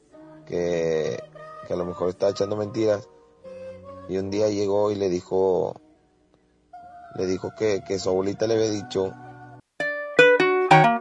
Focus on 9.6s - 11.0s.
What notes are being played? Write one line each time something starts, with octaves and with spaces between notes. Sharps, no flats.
D5
B4
F#4
D#3 F#4 C#5 G5 A#5
A#3